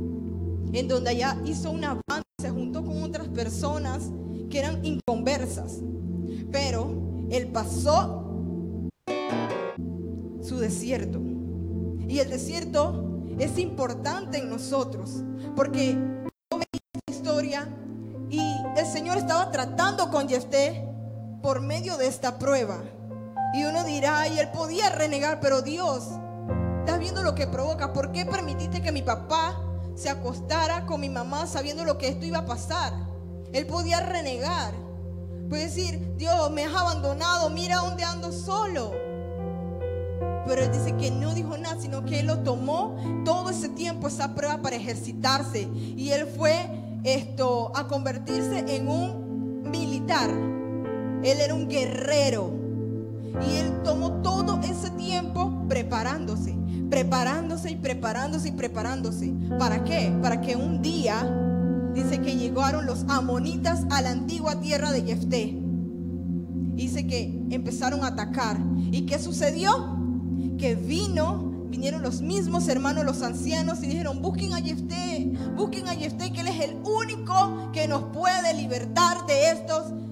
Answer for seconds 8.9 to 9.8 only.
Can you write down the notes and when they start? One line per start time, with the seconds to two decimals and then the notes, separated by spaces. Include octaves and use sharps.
9.07 D4 F#4
9.29 A#2 D3 D#4 E4 G4
9.49 F#2 F3 G3 A#4 C#5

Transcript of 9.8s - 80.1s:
su desierto. Y el desierto es importante en nosotros, porque yo veía esta historia y el Señor estaba tratando con Jefté por medio de esta prueba. Y uno dirá, y él podía renegar, pero Dios, estás viendo lo que provoca. ¿Por qué permitiste que mi papá se acostara con mi mamá sabiendo lo que esto iba a pasar? Él podía renegar. Puede decir, Dios, me has abandonado, mira dónde ando solo. Pero él dice que no dijo nada, sino que él lo tomó todo ese tiempo, esa prueba para ejercitarse. Y él fue esto a convertirse en un militar. Él era un guerrero. Y él tomó todo ese tiempo preparándose, preparándose y preparándose y preparándose. ¿Para qué? Para que un día dice que llegaron los amonitas a la antigua tierra de Jefté. Dice que empezaron a atacar. ¿Y qué sucedió? Que vino, vinieron los mismos hermanos, los ancianos, y dijeron, busquen a Jefté, busquen a Jefté, que él es el único que nos puede libertar de estos,